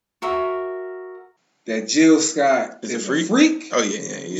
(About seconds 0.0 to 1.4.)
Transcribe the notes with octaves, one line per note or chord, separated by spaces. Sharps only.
F#4 A#4 E5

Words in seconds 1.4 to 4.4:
that Jill Scott Is is, a freak? a freak, Oh yeah, yeah, yeah.